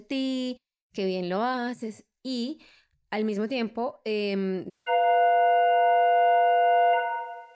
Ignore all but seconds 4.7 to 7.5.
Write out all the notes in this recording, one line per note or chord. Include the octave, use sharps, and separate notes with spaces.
B4 F5 A#5